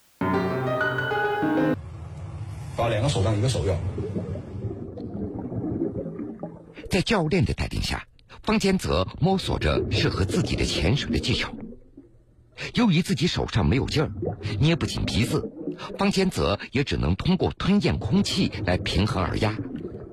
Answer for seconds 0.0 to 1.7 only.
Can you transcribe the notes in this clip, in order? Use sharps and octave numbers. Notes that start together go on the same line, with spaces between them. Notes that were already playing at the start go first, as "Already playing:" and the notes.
F#2
G4
C3
D#5
F#6
F#6
G#4
G#4
D#3
C4